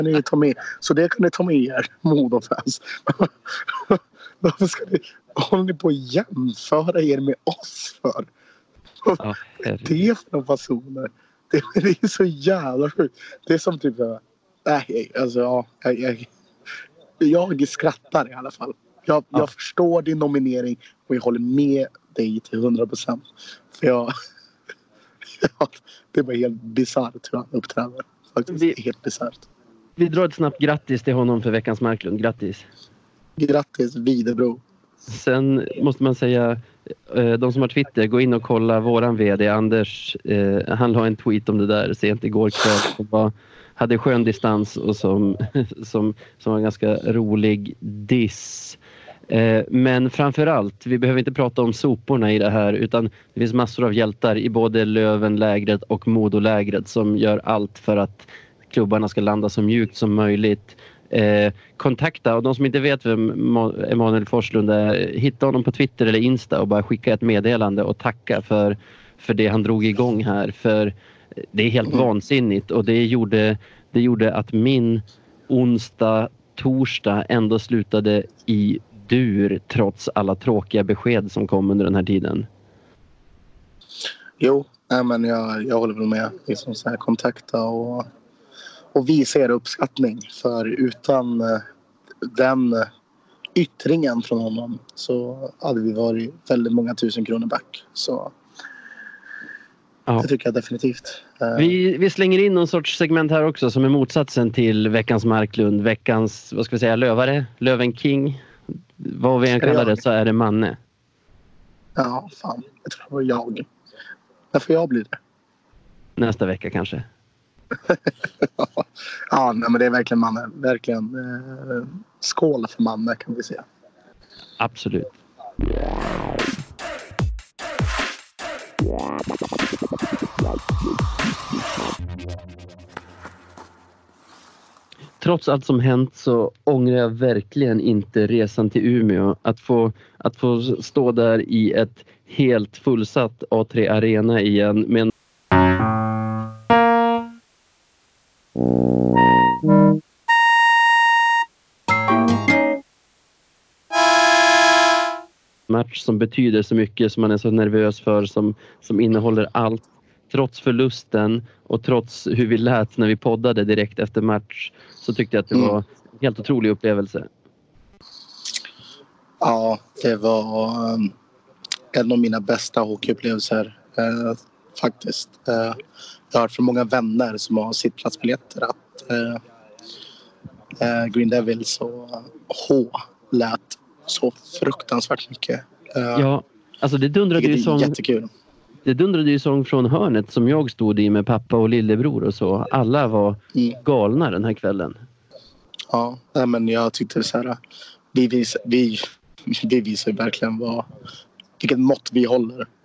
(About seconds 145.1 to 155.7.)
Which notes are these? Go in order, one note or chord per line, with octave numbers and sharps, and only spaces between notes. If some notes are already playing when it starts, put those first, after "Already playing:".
F#2
A2
A#3
B1
A#5
D#3 G3
A#5
A2 C#5 A#5 E6 C7
A#3 E4 G4 G5 C#6
G#2 F5 A#5
A#3 C#4 D#4 C#5 C7
E4 F4 G#5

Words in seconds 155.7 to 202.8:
match som betyder så mycket som man är så nervös för som, som innehåller allt. Trots förlusten och trots hur vi lät när vi poddade direkt efter match så tyckte jag att det Mm. var en helt otrolig upplevelse. Ja, det var um, en av mina bästa hockeyupplevelser eh, faktiskt. Eh, jag har hört från många vänner som har sittplatsbiljetter att eh, eh, Green Devils och H lät så fruktansvärt mycket. Eh, Ja, alltså det dundrade ju sång, jättekul. det dundrade ju sång från hörnet som jag stod i med pappa och lillebror och så. Alla var Mm. galna den här kvällen. Ja, men jag tyckte så här. Vi, vi, vi visar ju verkligen vad, vilket mått vi håller.